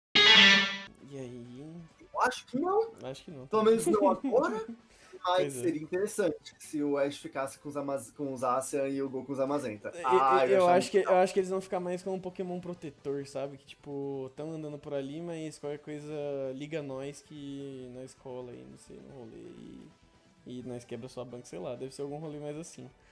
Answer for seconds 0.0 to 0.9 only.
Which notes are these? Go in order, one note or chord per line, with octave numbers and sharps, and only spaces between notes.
G#4
A3
G3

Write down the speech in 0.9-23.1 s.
e aí? Eu acho que não, Acho que não. pelo menos não agora, mas é. seria interessante se o Ash ficasse com os, Amaz com os Ascian e o Go com os Amazenta. Eu, Ah, eu, eu acho que, eu acho que eles vão ficar mais como um Pokémon protetor, sabe? Que tipo, tão andando por ali, mas qualquer coisa liga nós que nós cola aí, não sei, no rolê e, e nós quebra sua banca, sei lá, deve ser algum rolê mais assim.